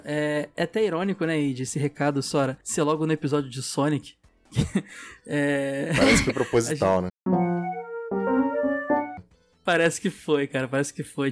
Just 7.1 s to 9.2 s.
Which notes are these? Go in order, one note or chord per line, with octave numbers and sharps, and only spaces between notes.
F#3
F3 F#5
A#4
G3 A#4
C4
C#4
D5
C#4
D4 F#5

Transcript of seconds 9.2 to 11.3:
né? Parece que foi, cara, parece que foi.